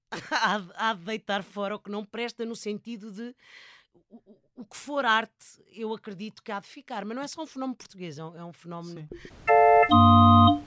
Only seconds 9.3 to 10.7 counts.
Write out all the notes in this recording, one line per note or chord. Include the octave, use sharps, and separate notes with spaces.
A4 D5 F5 A5
G2 A#3 C6 D#6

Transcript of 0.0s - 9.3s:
há, de, há de deitar fora o que não presta no sentido de o, o- que for arte, eu acredito que há de ficar. Mas não é só um fenómeno português, é um, é um fenómeno